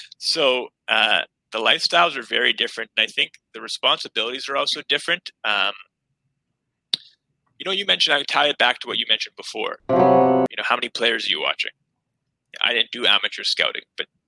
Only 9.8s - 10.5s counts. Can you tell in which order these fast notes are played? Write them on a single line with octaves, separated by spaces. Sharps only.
C3 F3 F#3 B3